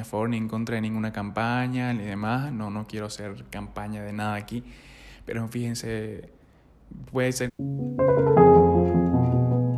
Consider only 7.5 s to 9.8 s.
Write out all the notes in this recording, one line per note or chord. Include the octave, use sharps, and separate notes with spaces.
C#3
B3
C#3 C5
B4
C#3 A#4
A4
F2 G#4
F2
F3
F2
B2
B2
B3